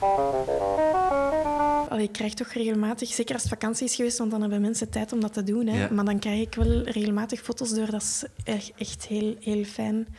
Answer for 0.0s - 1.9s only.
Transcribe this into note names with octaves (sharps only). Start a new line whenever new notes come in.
G3
C#3
C3
C#2
G2
D#4
F#4
C#4
D#4
D4
D4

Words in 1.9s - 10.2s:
Allee, ik krijg toch regelmatig, zeker als het vakantie is geweest, want dan hebben mensen tijd om dat te doen. Hè. Ja. Maar dan krijg ik wel regelmatig foto's door. Dat is echt, echt heel, heel fijn.